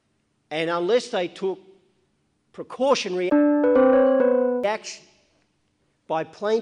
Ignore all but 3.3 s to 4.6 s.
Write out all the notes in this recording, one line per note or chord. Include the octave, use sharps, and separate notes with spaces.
D4 D5
B4
C4 C5
C#5
C5
B3 B4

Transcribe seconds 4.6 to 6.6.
action by,